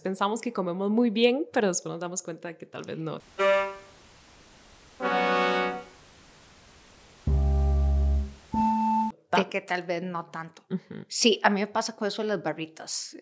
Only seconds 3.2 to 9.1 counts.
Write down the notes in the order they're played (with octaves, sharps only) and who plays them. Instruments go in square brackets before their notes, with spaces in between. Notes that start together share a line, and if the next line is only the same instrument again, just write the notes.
[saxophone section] G3
[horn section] F#3 G3 B3 C#4 F#4
[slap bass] C#2 [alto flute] G4
[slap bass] A3 [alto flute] A5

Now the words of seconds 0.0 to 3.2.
pensamos que comemos muy bien, pero después nos damos cuenta de que tal vez no